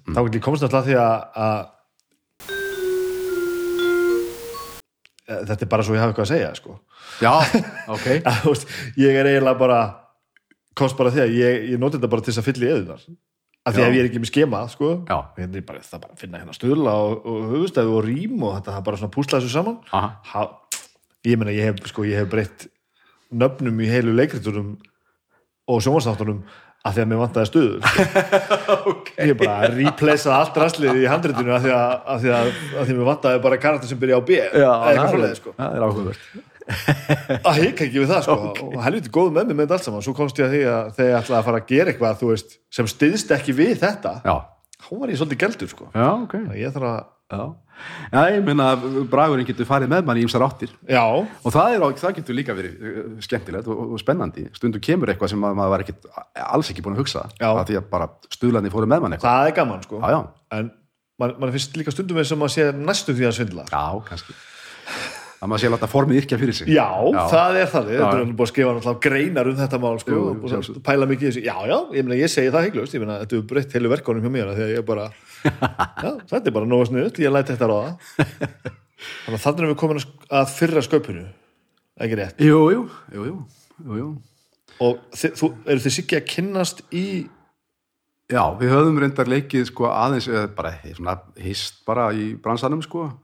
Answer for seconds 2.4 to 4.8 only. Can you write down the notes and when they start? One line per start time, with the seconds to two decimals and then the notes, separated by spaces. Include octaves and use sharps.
2.49 G4
2.72 F#4
3.29 F4
3.79 F4
4.09 A#4
4.54 C#6